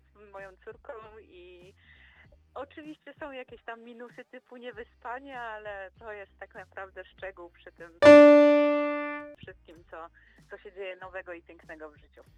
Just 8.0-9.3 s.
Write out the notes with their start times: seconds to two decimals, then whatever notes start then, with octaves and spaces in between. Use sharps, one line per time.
8.02 D4 D5